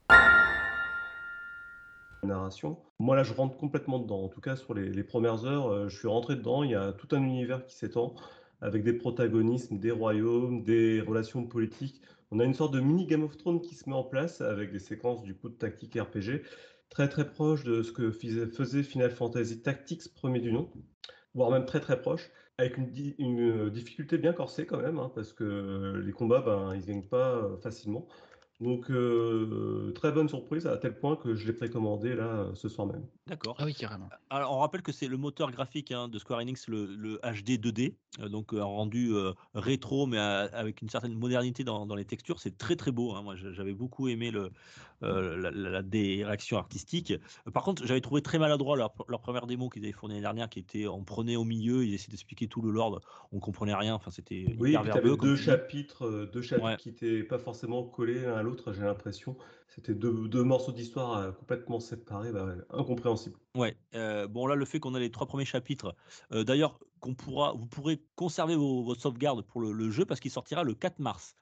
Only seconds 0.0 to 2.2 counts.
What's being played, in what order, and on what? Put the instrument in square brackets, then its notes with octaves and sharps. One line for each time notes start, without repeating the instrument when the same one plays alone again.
[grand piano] F6 A6 A#6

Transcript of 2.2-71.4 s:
narration, moi là je rentre complètement dedans. En tout cas, sur les, premières heures, euh, je suis rentré dedans. Il y a tout un univers qui s'étend avec des protagonismes, des royaumes, des relations politiques. On a une sorte de mini Game of Thrones qui se met en place avec des séquences du coup de tactique RPG très très proche de ce que faisait Final Fantasy Tactics premier du nom, voire même très très proche avec une, di- une difficulté bien corsée quand même, hein, parce que les combats, ben, ils gagnent pas euh, facilement. Donc, euh, très bonne surprise, à tel point que je l'ai précommandé là ce soir même. D'accord. Ah oui, carrément. Alors, on rappelle que c'est le moteur graphique hein, de Square Enix, le, le HD 2D, euh, donc euh, un rendu euh, rétro, mais à- avec une certaine modernité dans, dans les textures. C'est très très beau. hein. Moi, j'a- j'avais beaucoup aimé le, euh, la, la- la direction artistique. Euh, Par contre, j'avais trouvé très maladroit leur, leur première démo qu'ils avaient fournie l'année dernière, qui était on prenait au milieu, ils essayaient d'expliquer tout le lord, on comprenait rien. Enfin, c'était Oui, hyper verbeux. deux dis. chapitres, euh, deux chapitres qui n'étaient pas forcément collés l'un à l'autre, j'ai l'impression. C'était deux, deux morceaux d'histoire euh, complètement séparés, bah, ouais, incompréhensible. Ouais. euh, bon là, le fait qu'on a les trois premiers chapitres. euh, D'ailleurs, qu'on pourra, vous pourrez conserver vos, votre sauvegarde pour le, le jeu parce qu'il sortira le 4 mars.